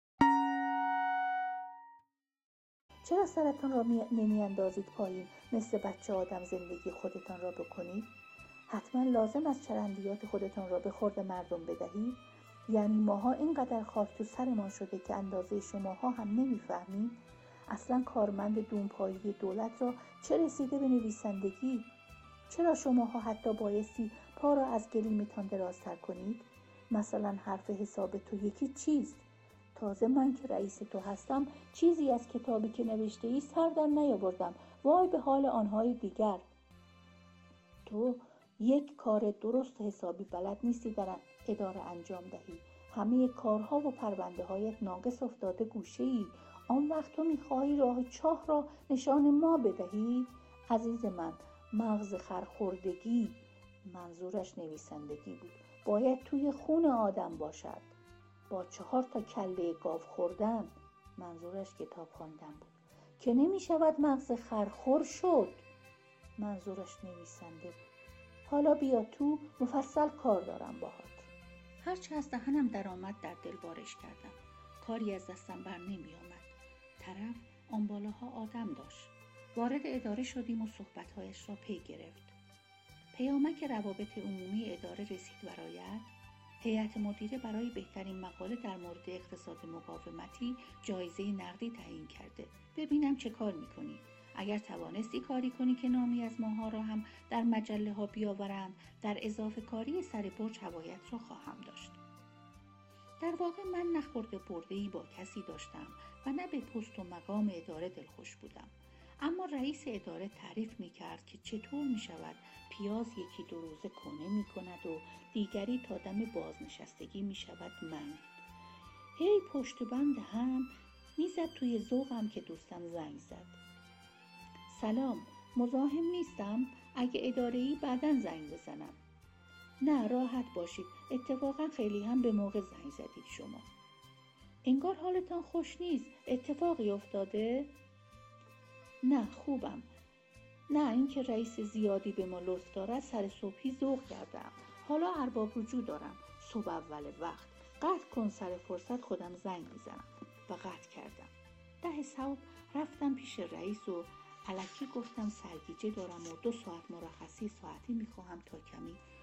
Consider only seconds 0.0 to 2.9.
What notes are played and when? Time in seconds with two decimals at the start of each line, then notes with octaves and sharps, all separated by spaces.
0.21 C#4 F#5 A#5